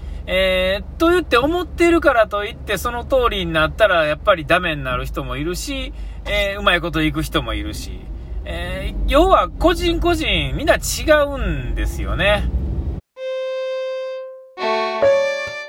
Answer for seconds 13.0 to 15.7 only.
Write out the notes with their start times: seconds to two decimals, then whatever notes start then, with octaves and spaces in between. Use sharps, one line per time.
13.18 C5
14.58 A3 F#4
15.02 C#5 D5